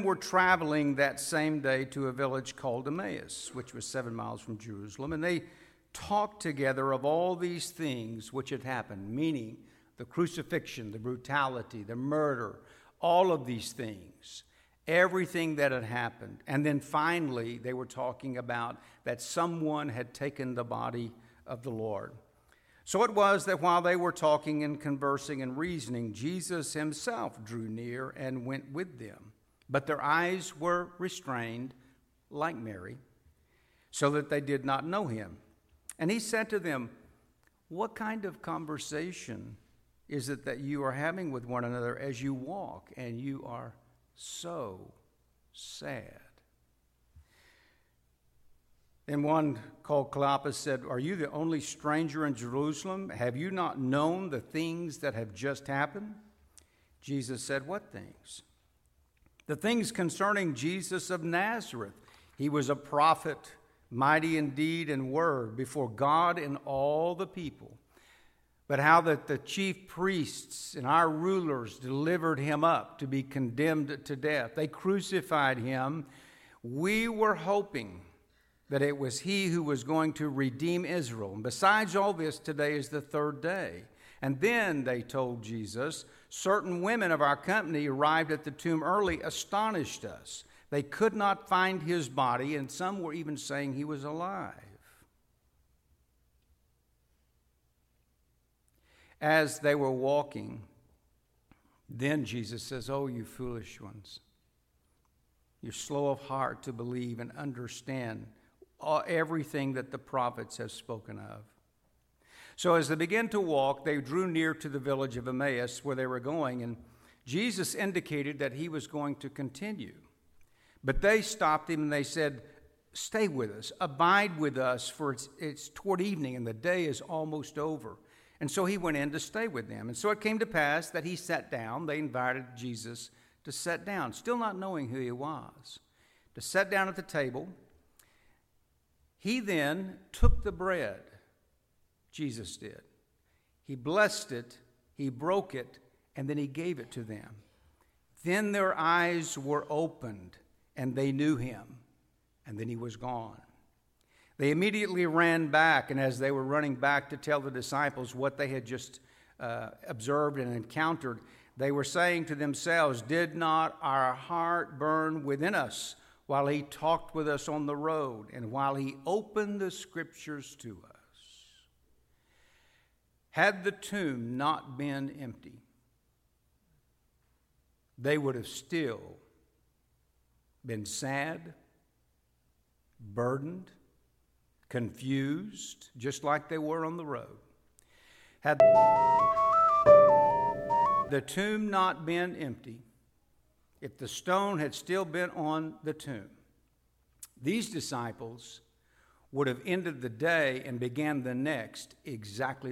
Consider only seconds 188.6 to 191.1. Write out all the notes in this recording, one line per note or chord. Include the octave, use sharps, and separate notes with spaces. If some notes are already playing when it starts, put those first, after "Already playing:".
Already playing: E5
A5
A#5
C#6
C#6
E6
D6
D5 D6
A5
A#5
A#5
C#6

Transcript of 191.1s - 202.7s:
the tomb not been empty, if the stone had still been on the tomb, these disciples would have ended the day and began the next exactly